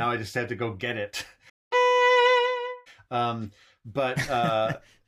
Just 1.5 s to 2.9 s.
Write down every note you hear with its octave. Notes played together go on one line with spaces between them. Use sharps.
B4